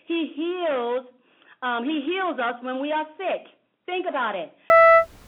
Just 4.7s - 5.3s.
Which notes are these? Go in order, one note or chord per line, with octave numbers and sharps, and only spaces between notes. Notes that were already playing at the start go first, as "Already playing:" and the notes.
Already playing: E5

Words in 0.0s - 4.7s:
He heals, um, he heals us when we are sick. Think about it.